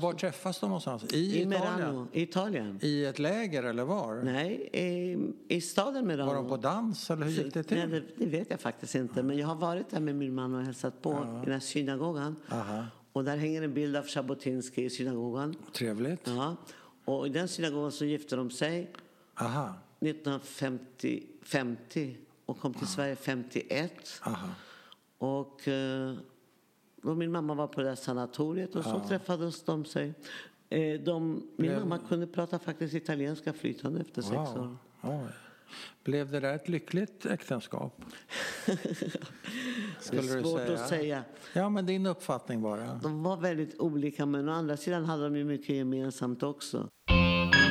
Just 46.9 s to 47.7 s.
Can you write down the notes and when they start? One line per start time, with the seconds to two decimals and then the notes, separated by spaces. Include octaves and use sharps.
47.10 F2 F3 C5
47.53 C#3 G3 G#6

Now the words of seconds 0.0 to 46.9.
Men var träffas de någonstans? I, I Italien? Merano, Italien. I ett läger eller var? Nej, i, i staden Merano. Var de på dans eller hur gick det till? Nej, det, det vet jag faktiskt inte. Men jag har varit där med min man och hälsat på i den här synagogan. Aha. Och där hänger en bild av Jabotinsky i synagogan. Trevligt. Ja. Och i den synagogan så gifte de sig Aha. 1950 50 och kom till Sverige 51. Aha. Och eh, då min mamma var på det där sanatoriet och så träffades de sig. Eh, De, min Blev- mamma kunde prata faktiskt italienska flytande efter sex år. Wow. Oj. Blev det där ett lyckligt äktenskap? Det är svårt att säga. Ja, men din uppfattning bara. De var väldigt olika men å andra sidan hade de ju mycket gemensamt också.